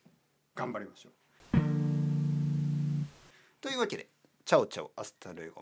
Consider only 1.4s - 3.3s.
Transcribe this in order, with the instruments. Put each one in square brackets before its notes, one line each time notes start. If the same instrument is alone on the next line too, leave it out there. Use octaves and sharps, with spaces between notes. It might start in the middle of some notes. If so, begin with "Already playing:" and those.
[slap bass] D3 D#3 F3 A#3